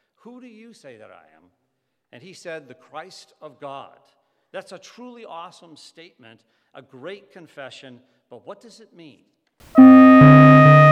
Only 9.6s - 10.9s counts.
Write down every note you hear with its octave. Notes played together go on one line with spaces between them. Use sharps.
C4 D#5
D3
D3